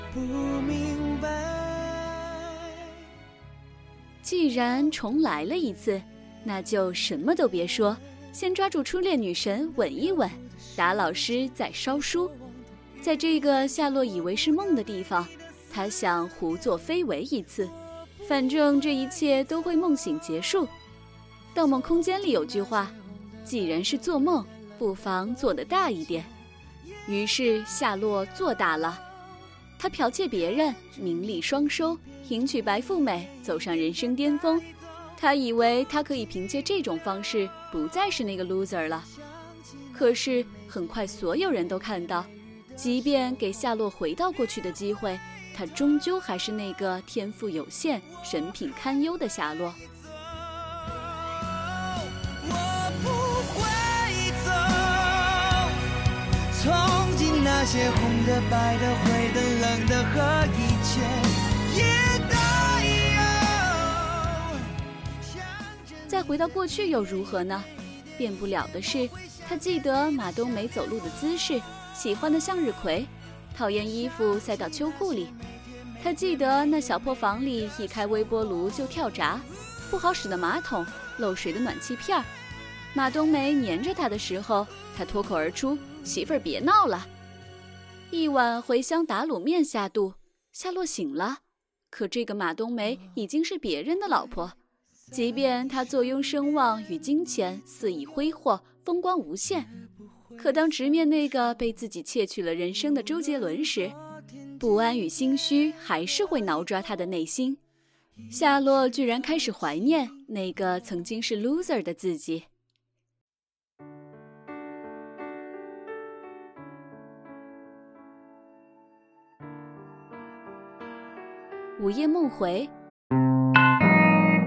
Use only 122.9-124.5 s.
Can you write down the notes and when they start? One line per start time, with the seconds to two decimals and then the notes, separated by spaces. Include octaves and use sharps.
123.11 C3
123.56 A5 C6 F#6
123.81 A2 F3 G3 D#4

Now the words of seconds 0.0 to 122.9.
既然重来了一次，那就什么都别说，先抓住初恋女神吻一吻，打老师再烧书。在这个夏洛以为是梦的地方，他想胡作非为一次，反正这一切都会梦醒结束。《盗梦空间》里有句话。既然是做梦，不妨做得大一点。于是夏洛做大了，他剽窃别人，名利双收，迎娶白富美，走上人生巅峰。他以为他可以凭借这种方式不再是那个 loser 了。可是很快，所有人都看到，即便给夏洛回到过去的机会，他终究还是那个天赋有限、人品堪忧的夏洛。那些红的、白的、灰的、冷的和一切。再回到过去又如何呢？变不了的是，他记得马冬梅走路的姿势，喜欢的向日葵，讨厌衣服塞到秋裤里。他记得那小破房里一开微波炉就跳闸，不好使的马桶，漏水的暖气片儿。马冬梅粘着他的时候，他脱口而出：“媳妇儿，别闹了。”一碗茴香打卤面下肚，夏洛醒了。可这个马冬梅已经是别人的老婆，即便她坐拥声望与金钱，肆意挥霍，风光无限，可当直面那个被自己窃取了人生的周杰伦时，不安与心虚还是会挠抓他的内心。夏洛居然开始怀念那个曾经是 loser 的自己。午夜梦回，